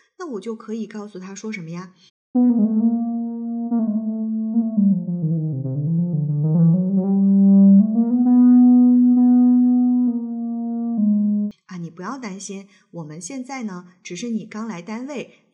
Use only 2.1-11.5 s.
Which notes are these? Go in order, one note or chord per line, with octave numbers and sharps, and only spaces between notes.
B3
A#3
G#3
A3
A#3
A#3
A3
G#3
A3
A#3
A3
G3
F3
F3
D#3
E3
D#3
C3
C3
D3
E3
F3
D3
D3
D#3
F3
E3
F#3
G3
F#3
G3
A3
A#3
B3
B3
B3
A#3
G#3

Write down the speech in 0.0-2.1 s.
那我就可以告诉他说什么呀？